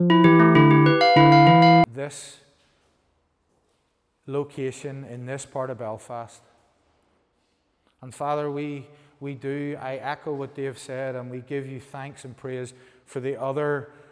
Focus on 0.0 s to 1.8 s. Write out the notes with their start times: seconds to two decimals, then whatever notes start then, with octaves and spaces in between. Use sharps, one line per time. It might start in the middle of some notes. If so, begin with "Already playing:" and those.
Already playing: F3
0.10 E4
0.24 E3 G4
0.40 A3
0.55 D3 E4
0.71 G4
0.86 B4
1.01 F5
1.16 D3 E4
1.32 F5
1.47 E3 E4
1.62 F5